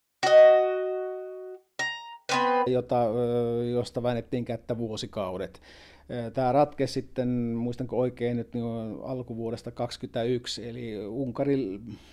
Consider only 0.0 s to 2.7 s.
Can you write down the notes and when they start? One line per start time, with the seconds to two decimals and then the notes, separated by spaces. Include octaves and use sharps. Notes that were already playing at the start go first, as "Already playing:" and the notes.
0.23 F#4 D#5
1.79 A#5
2.29 B3 C4 B4